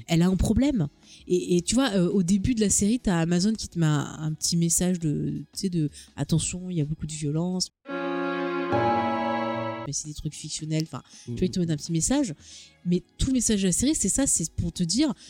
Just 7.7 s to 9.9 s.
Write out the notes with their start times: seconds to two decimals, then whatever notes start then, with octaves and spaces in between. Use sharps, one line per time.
7.87 F3 C#4
8.72 A#2 E4 C#5 G#5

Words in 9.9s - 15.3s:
mais c'est des trucs fictionnels. Enfin, tu vois, ils te mettent un petit message. Mais tout le message de la série, c'est ça, c'est pour te dire,